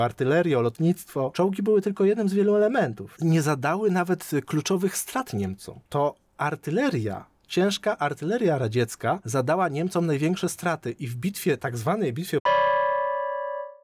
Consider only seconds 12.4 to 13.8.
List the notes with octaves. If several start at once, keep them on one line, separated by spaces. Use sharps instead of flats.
C#5 D5 B5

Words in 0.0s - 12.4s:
o artylerię, o lotnictwo. Czołgi były tylko jednym z wielu elementów. Nie zadały nawet kluczowych strat Niemcom. To artyleria ciężka artyleria radziecka zadała Niemcom największe straty i w bitwie, tak zwanej bitwie